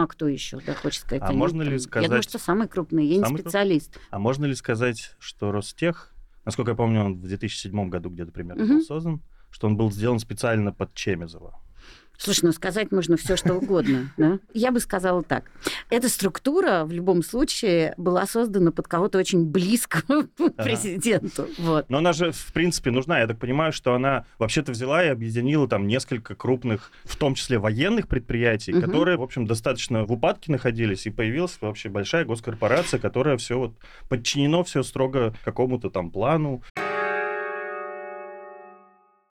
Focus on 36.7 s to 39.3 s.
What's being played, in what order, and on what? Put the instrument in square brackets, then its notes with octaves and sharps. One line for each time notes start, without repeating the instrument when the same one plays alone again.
[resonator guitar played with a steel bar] G3 G#3 [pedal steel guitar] F#4 G#4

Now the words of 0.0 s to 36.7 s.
ну а кто еще, да, хочет сказать. А можно ли сказать сказать... Я думаю, что самый крупный, я самый не специалист. Круп... А можно ли сказать, что Ростех, насколько я помню, он в 2007 году где-то примерно угу. был создан, что он был сделан специально под Чемезова? Слушай, ну сказать можно все, что угодно. Да? Я бы сказала так. Эта структура в любом случае была создана под кого-то очень близкого ага. президенту. Вот. Но она же, в принципе, нужна. Я так понимаю, что она вообще-то взяла и объединила там несколько крупных, в том числе военных предприятий, угу. которые, в общем, достаточно в упадке находились, и появилась вообще большая госкорпорация, которая все вот подчинено все строго какому-то там плану.